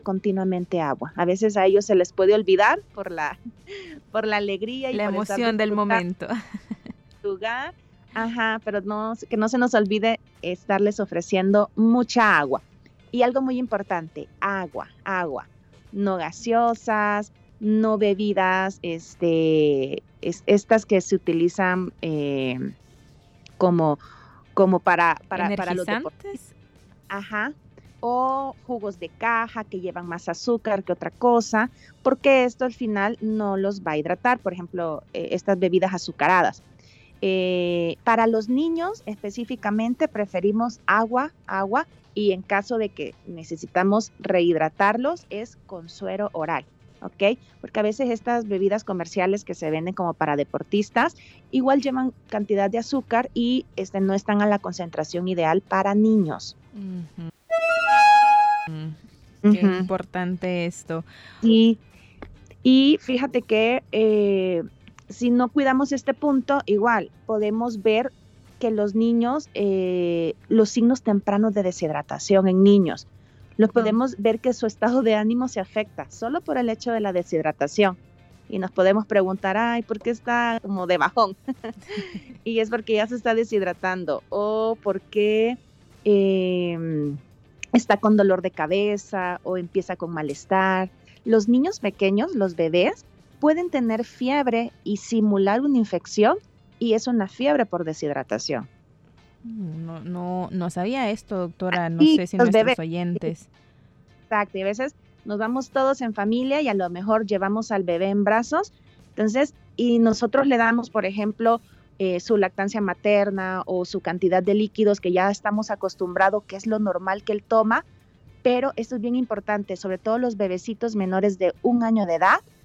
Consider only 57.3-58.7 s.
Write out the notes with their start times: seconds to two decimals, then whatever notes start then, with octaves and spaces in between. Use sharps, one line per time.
57.51 E5
57.60 E6
57.70 F6
57.79 E6
57.88 G#5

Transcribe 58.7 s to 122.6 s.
Qué importante esto. Sí, y fíjate que eh, si no cuidamos este punto, igual podemos ver que los niños, eh, los signos tempranos de deshidratación en niños, lo podemos ver que su estado de ánimo se afecta solo por el hecho de la deshidratación. Y nos podemos preguntar, ay, ¿por qué está como de bajón? y es porque ya se está deshidratando. O por qué em, está con dolor de cabeza o empieza con malestar. Los niños pequeños, los bebés, pueden tener fiebre y simular una infección y es una fiebre por deshidratación. No, no, no sabía esto, doctora. No sé si nuestros oyentes. Exacto, y a veces nos vamos todos en familia y a lo mejor llevamos al bebé en brazos. Entonces, y nosotros le damos, por ejemplo, eh, su lactancia materna o su cantidad de líquidos que ya estamos acostumbrados, que es lo normal que él toma, pero esto es bien importante, sobre todo los bebecitos menores de un año de edad,